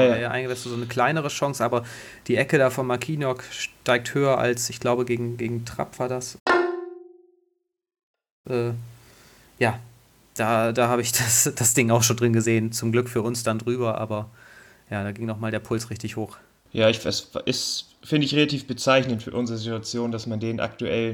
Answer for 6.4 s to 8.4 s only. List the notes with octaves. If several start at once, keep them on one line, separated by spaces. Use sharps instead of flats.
F4 F#4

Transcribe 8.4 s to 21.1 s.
Äh, ja, da, da habe ich das, das Ding auch schon drin gesehen. Zum Glück für uns dann drüber, aber ja, da ging nochmal der Puls richtig hoch. Ja, ich, es ist, finde ich, relativ bezeichnend für unsere Situation, dass man den aktuell